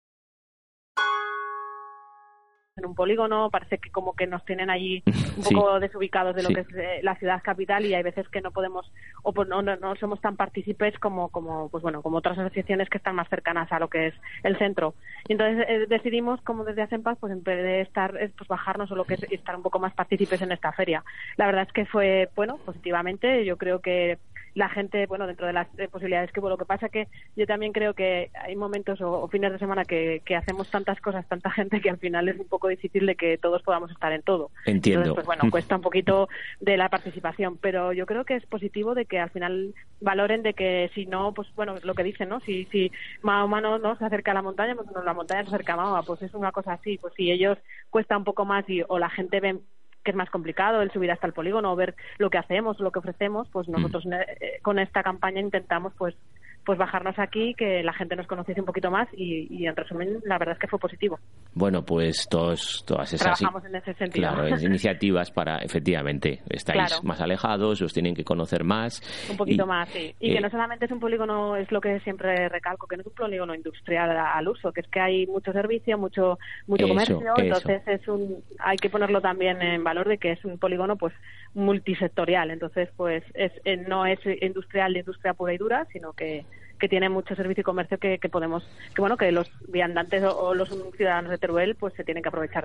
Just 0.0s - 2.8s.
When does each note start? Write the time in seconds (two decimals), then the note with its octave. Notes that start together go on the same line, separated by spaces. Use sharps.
0.97 G#4 C#6 F#6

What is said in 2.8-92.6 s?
en un polígono, parece que como que nos tienen allí un poco desubicados de lo que es la ciudad capital y hay veces que no podemos o pues no, no, no somos tan partícipes como, como, pues bueno, como otras asociaciones que están más cercanas a lo que es el centro. Y entonces eh, decidimos, como desde Paz, pues en vez de estar, pues bajarnos o lo que es estar un poco más partícipes en esta feria. La verdad es que fue, bueno, positivamente. Yo creo que la gente, bueno, dentro de las posibilidades que hubo. Lo que pasa que yo también creo que hay momentos o, fines de semana que, hacemos tantas cosas, tanta gente, que al final es un poco difícil de que todos podamos estar en todo. Entiendo. Entonces, pues bueno, cuesta un poquito de la participación, pero yo creo que es positivo de que al final valoren de que si no, pues bueno, lo que dicen, ¿no? Si, si Mahoma no, no se acerca a la montaña, pues no, la montaña se acerca a Mahoma, pues es una cosa así. Pues si ellos cuesta un poco más y, o la gente ve que es más complicado el subir hasta el polígono o ver lo que hacemos, lo que ofrecemos, pues nosotros mm. eh, con esta campaña intentamos pues pues bajarnos aquí, que la gente nos conociese un poquito más y, y en resumen la verdad es que fue positivo. Bueno, pues todos, todas esas Trabajamos en ese sentido. Claro, iniciativas para, efectivamente, estáis más alejados, os tienen que conocer más. Un poquito más, sí. Y que eh, no solamente es un polígono, es lo que siempre recalco, que no es un polígono industrial al uso, que es que hay mucho servicio, mucho mucho comercio, entonces es un, hay que ponerlo también en valor de que es un polígono pues multisectorial, entonces pues es, eh, no es industrial de industria pura y dura, sino que que tiene mucho servicio y comercio que, podemos, que bueno, que los viandantes o, los ciudadanos de Teruel pues se tienen que aprovechar